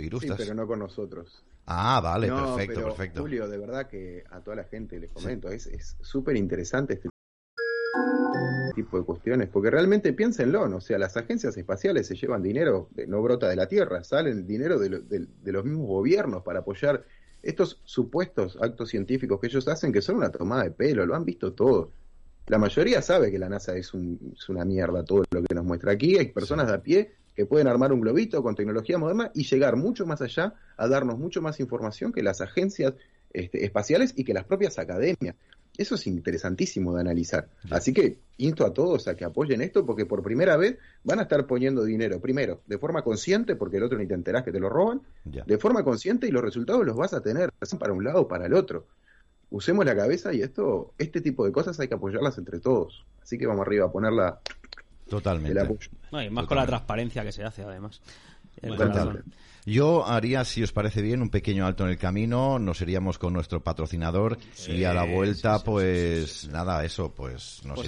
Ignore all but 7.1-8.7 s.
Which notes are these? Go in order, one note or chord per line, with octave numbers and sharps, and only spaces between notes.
A#4 G#6
B3 C4 D4 F4 B4
C3 F3 A6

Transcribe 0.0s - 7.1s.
Iru, Sí, ¿estás? pero no con nosotros. Ah, vale, No, perfecto, pero, perfecto. Julio, de verdad que a toda la gente les comento, es es súper interesante este